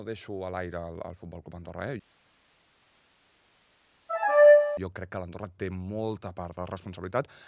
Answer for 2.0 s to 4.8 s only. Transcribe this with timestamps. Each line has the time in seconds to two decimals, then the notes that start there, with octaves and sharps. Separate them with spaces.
4.10 E5
4.16 A5
4.22 G#5
4.29 D5